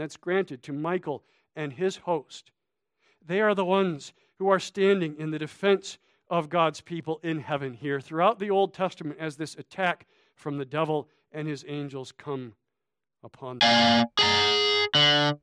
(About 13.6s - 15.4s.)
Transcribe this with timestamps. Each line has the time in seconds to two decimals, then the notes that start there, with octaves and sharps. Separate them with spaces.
13.62 A#3 D5 F5 G#5
14.19 G#4 G#5 A#5
14.95 D3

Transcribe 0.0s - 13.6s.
that's granted to Michael and his host, they are the ones who are standing in the defense of God's people in heaven here throughout the Old Testament as this attack from the devil and his angels come upon